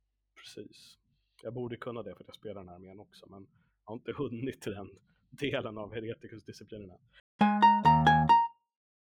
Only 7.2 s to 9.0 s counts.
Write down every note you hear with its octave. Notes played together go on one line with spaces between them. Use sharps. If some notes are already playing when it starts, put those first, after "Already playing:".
G#3 G#5
A#5
D#2 A#5
G#5
A#5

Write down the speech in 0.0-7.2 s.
Precis. Jag borde kunna det för att jag spelar den här armén också men jag har inte hunnit till den delen av Hereticus-disciplinen